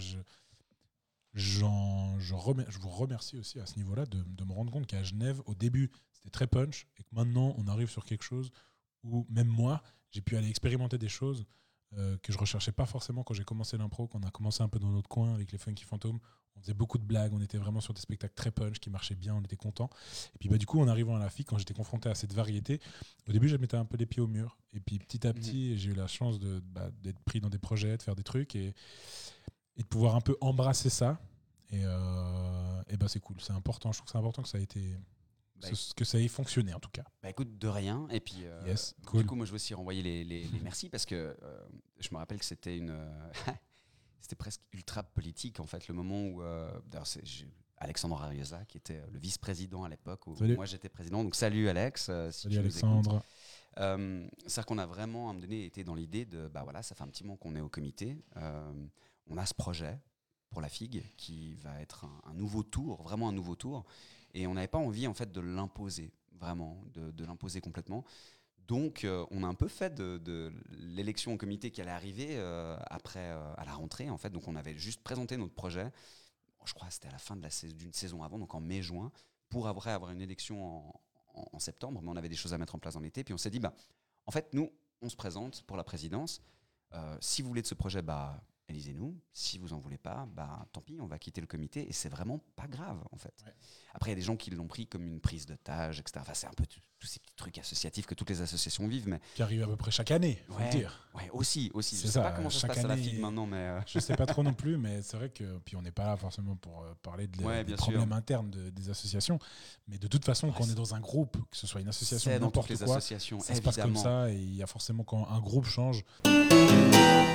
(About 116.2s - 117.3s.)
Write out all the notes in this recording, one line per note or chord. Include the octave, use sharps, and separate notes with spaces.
D4
E3 E4 C#5
G#2 C3
E2 B4 G5 A#5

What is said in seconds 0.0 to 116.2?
Je, je vous remercie aussi à ce niveau-là de, me rendre compte qu'à Genève, au début, c'était très punch et que maintenant, on arrive sur quelque chose où même moi, j'ai pu aller expérimenter des choses euh, que je recherchais pas forcément quand j'ai commencé l'impro, quand on a commencé un peu dans notre coin avec les Funky Phantoms. On faisait beaucoup de blagues, on était vraiment sur des spectacles très punch qui marchaient bien, on était contents. Et puis bah, du coup, en arrivant à la FIC, quand j'étais confronté à cette variété, au début, je mettais un peu les pieds au mur. Et puis petit à petit, j'ai eu la chance bah, d'être pris dans des projets, de faire des trucs et, et de pouvoir un peu embrasser ça. Et, euh, et bah, c'est cool, c'est important. Je trouve que c'est important que ça, a été, Bah, ce- que ça ait fonctionné en tout cas. Bah écoute, de rien. Et puis, euh, Yes, cool. du coup, moi, je veux aussi renvoyer les, les- les merci parce que euh, je me rappelle que c'était une. euh, c'était presque ultra politique, en fait, le moment où. euh, c'est Alexandre Ariosa, qui était le vice-président à l'époque, où Salut. moi j'étais président. Donc, salut Alex. euh, si Salut tu Alexandre. Euh, C'est-à-dire qu'on a vraiment, à un moment donné, été dans l'idée de. Bah voilà, ça fait un petit moment qu'on est au comité. euh, on a ce projet pour la FIG qui va être un, un nouveau tour, vraiment un nouveau tour. Et on n'avait pas envie, en fait, de l'imposer, vraiment, de, de l'imposer complètement. Donc, euh, on a un peu fait de, de l'élection au comité qui allait arriver euh, après, euh, à la rentrée, en fait. Donc, on avait juste présenté notre projet. Je crois que c'était à la fin de la sais- d'une saison avant, donc en mai-juin, pour après avoir une élection en, en- en septembre. Mais on avait des choses à mettre en place dans l'été. Puis on s'est dit, bah, en fait, nous, on se présente pour la présidence. Si vous voulez de ce projet, bah, élisez-nous. Si vous en voulez pas, bah, tant pis, on va quitter le comité. Et c'est vraiment pas grave, en fait. Ouais. Après, il y a des gens qui l'ont pris comme une prise d'otage, etc. Enfin, c'est un peu tout- tous ces petits trucs associatifs que toutes les associations vivent. Mais Qui arrive à peu près chaque année, faut Ouais. dire. ouais, aussi, aussi. Je sais ça, pas comment ça se passe à la année- FIG maintenant, mais. euh, Je sais pas trop non plus, mais c'est vrai que. Puis on n'est pas là forcément pour euh, parler de, Ouais, des problèmes sûr. internes de- des associations. Mais de toute façon, quand on est dans un groupe, que ce soit une association, toutes n'importe quoi, associations, ça se passe comme ça. Et il y a forcément, quand un groupe change,